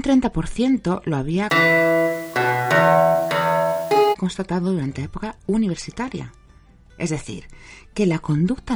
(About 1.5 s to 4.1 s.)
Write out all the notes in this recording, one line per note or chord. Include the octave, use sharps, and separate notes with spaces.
E3
B2
E2
E2
G#4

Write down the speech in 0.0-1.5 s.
30% lo había